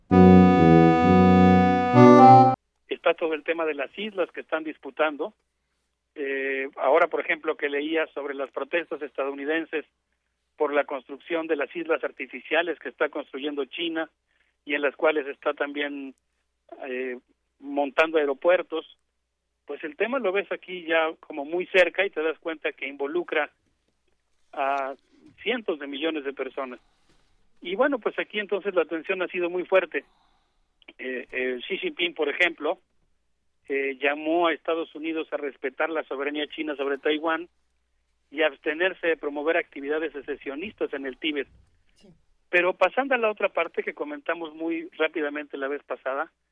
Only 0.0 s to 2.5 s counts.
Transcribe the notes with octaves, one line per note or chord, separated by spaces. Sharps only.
F#2 B3
E2
F#2
B2 D4
C4